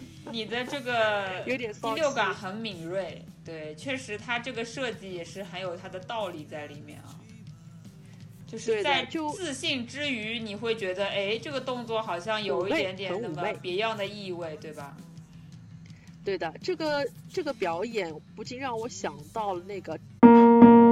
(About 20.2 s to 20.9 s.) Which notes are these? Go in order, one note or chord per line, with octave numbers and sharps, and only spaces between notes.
A#3
A#3